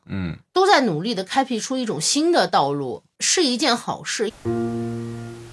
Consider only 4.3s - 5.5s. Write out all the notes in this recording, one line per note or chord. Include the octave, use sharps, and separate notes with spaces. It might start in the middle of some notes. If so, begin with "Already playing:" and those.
A#2